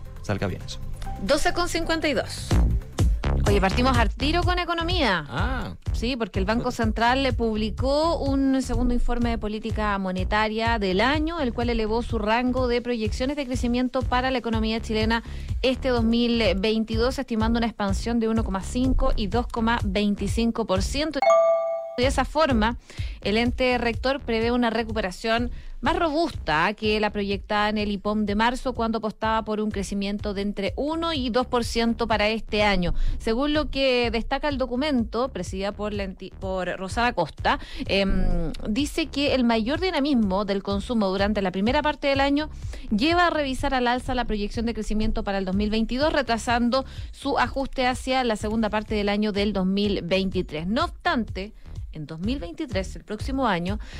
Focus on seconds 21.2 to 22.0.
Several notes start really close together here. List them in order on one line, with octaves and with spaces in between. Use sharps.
G5 E5 D6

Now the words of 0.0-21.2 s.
salga bien eso. 12 con 52. Oye, partimos al tiro con economía. Ah. Sí, porque el Banco Central le publicó un segundo informe de política monetaria del año, el cual elevó su rango de proyecciones de crecimiento para la economía chilena este 2022, estimando una expansión de 1,5 y 2,25%.